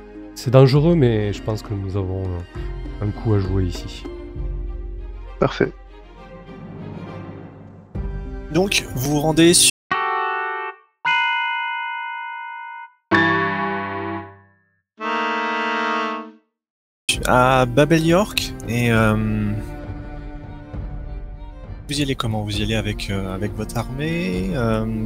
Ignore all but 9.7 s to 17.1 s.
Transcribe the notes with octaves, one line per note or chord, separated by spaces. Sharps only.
F#4 G4 A4
A#5 B5 F#6 C7 D#7 F#7
G2 E3 C#6 G#6 A6
A3 A#3 D#4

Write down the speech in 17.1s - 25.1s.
à Babel York et euh, vous y allez comment? Vous y allez avec euh, avec votre armée euh,